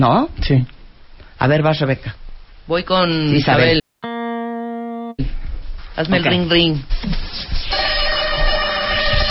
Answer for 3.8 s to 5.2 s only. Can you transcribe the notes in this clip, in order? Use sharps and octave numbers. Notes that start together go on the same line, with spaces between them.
A#3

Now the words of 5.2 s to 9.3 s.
Isabel. Hazme Ok. el ring, ring.